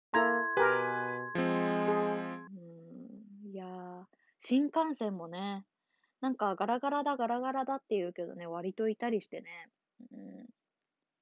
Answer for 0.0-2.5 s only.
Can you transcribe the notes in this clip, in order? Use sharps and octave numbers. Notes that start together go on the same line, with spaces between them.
A#3 E4 A4 A#5 C6 G#6
B2 G4 A#4 B4 G#5
F3 G#3 C4
G#4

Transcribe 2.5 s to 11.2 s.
うん。いやー、新幹線もね、なんかガラガラだガラガラだって言うけどね、割といたりしてね。うん